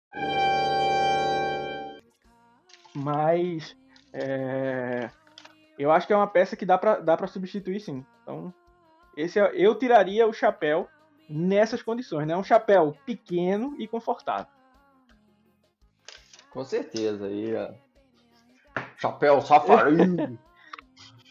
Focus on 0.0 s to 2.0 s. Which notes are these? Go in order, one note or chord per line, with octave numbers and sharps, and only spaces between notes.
F#1 D2 C#4 G5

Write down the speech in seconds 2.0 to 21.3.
Mas, é, eu acho que é uma peça que dá pra, dá pra substituir, sim. Então, esse é, eu tiraria o chapéu nessas condições, né? Um chapéu pequeno e confortável. Com certeza. aí Chapéu safari.